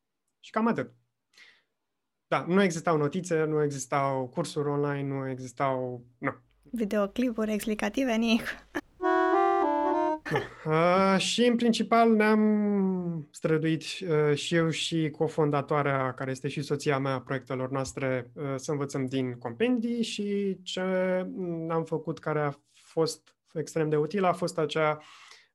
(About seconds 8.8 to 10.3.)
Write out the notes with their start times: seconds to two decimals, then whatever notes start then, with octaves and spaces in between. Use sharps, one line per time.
9.02 E4 F#4
9.32 F4 G4
9.61 D4 E4
9.84 F#4
9.90 D#4 F4